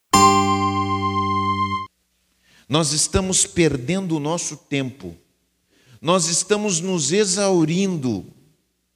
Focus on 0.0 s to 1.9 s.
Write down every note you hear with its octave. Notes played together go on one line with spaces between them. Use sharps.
G2 G3 D4 G4 C6